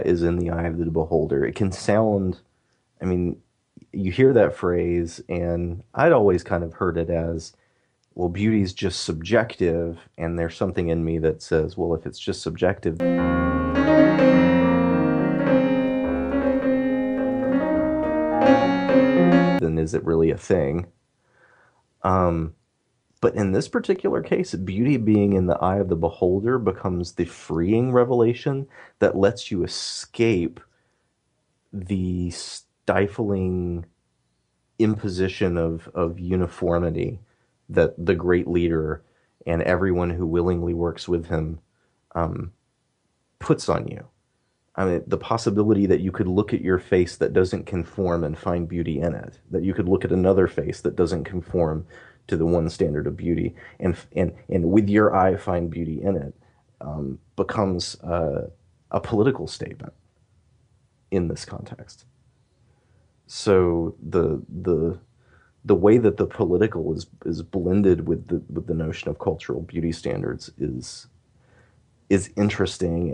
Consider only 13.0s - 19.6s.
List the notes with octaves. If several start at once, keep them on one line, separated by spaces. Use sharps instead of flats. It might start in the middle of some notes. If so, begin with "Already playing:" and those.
Already playing: F3 C4
D#2
C#3
D#3 C#4
D#4
C#4
F#3
C4
F2
A#3
D#3
F#3
C#4
C#3 C4
G#3
C#2
C4 C#4
C4
C#3 C4
G#3
A#2 C4
F#3 C4
C#4
D#4
C2
A#3 D#4
A#2
C4
C#4
F#3
C#3 C4
F3
C#4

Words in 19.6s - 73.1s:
then is it really a thing? Um, But in this particular case, beauty being in the eye of the beholder becomes the freeing revelation that lets you escape the stifling imposition of, of uniformity that the great leader and everyone who willingly works with him um, puts on you. I mean, the possibility that you could look at your face that doesn't conform and find beauty in it, that you could look at another face that doesn't conform to the one standard of beauty, and and and with your eye find beauty in it, um, becomes uh, a political statement in this context. So the the the way that the political is is blended with the with the notion of cultural beauty standards is is interesting,